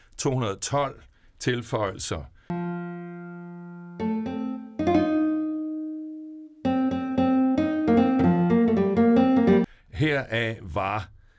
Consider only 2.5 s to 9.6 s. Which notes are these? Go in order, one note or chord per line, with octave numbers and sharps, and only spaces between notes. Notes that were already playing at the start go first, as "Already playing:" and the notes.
Already playing: F3
A3
C4
D#4
F4
D#4
C4
C4
C4
D#4
A#3
C4
D#3
F3
A#3
A3
G3
A#3
C4
A#3
G3